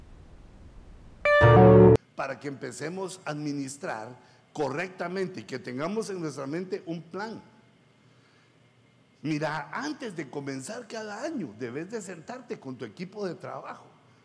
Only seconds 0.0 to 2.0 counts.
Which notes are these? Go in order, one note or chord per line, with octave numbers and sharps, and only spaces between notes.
D5
D2 A#2
F#3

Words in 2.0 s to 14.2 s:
para que empecemos a administrar correctamente y que tengamos en nuestra mente un plan. Mira, antes de comenzar cada año, debes de sentarte con tu equipo de trabajo.